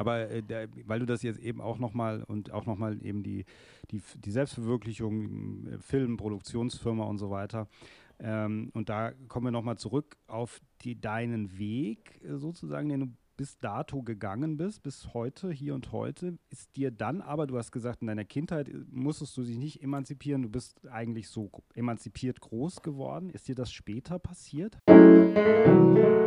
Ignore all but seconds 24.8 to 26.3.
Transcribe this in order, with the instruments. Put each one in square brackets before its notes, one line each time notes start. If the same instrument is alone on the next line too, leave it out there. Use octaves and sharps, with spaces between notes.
[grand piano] F#3 A3 C#4 E4 G4 [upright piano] G#3
[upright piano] G#3
A3
A#3
[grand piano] C3 E3 G3 [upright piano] F#3
[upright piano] A3
G#3